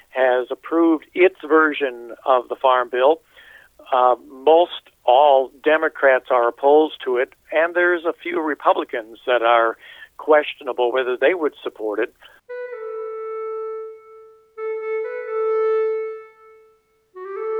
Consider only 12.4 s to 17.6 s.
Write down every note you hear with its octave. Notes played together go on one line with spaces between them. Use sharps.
B4
B4
A4
A4
A4
B4
A4
F#4
G4
A4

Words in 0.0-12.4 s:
has approved its version of the Farm Bill. Uh, most all Democrats are opposed to it, and there's a few Republicans that are questionable whether they would support it.